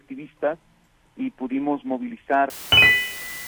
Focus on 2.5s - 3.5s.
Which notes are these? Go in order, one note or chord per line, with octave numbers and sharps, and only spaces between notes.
F#7
D#7
B6